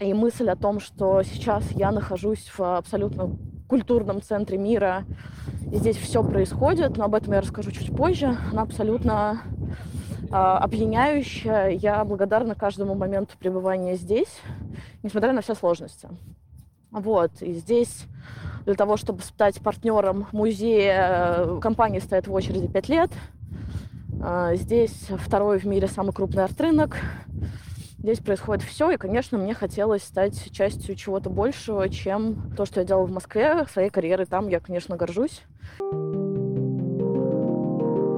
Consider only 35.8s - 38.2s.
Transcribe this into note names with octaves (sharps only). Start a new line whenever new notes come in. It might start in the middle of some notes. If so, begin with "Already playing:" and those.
Already playing: G4
D#3
G3
C3
C3
F3
G3 A#4
C4
D#3
D#4
A#3
F4
D#3
A#3 A#4
G4